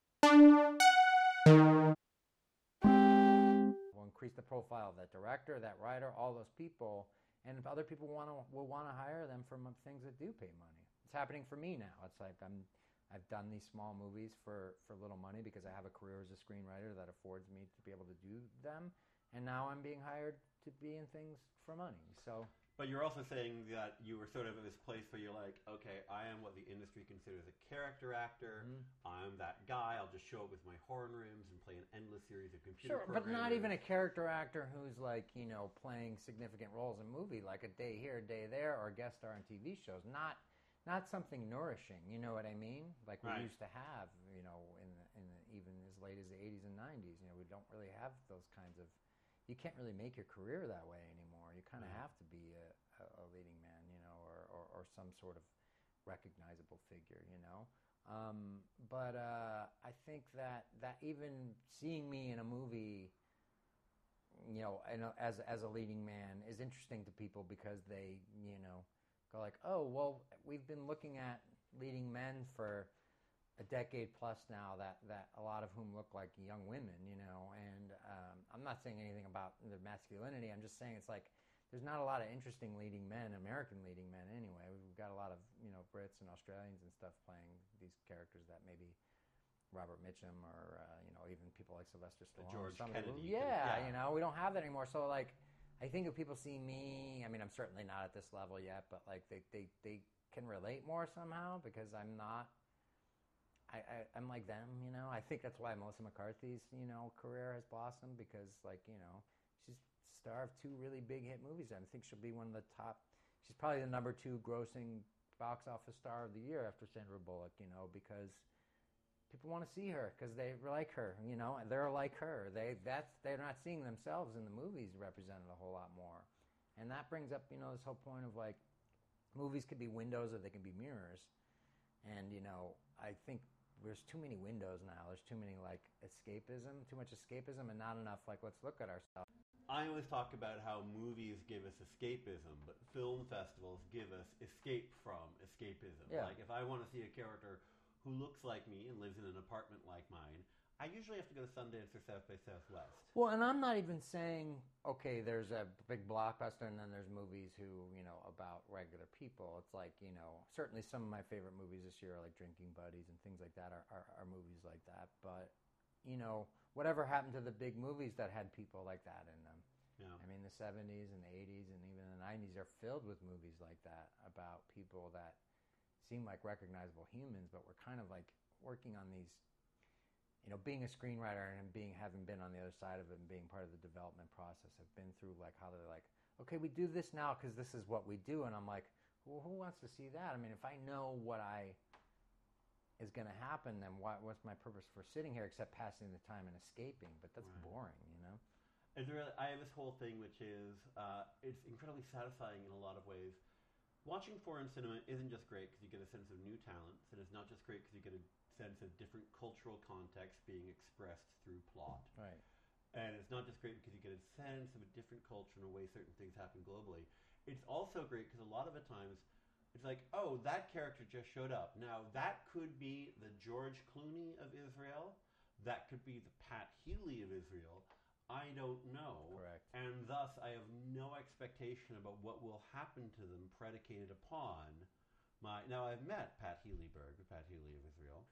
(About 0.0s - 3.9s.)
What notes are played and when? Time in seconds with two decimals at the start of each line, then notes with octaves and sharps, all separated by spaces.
0.23 D4
0.80 F#5
1.46 D#3
2.84 G#3 B3 C4 G4